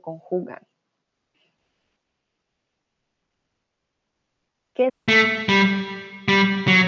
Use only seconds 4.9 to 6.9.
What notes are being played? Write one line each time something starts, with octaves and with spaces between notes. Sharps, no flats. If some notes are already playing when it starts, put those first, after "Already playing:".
A3
G3
G3
F#3